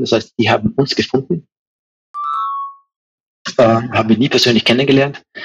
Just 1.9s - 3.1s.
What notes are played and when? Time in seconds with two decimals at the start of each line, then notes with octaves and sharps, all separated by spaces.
2.14 D6
2.24 E6
2.34 C#6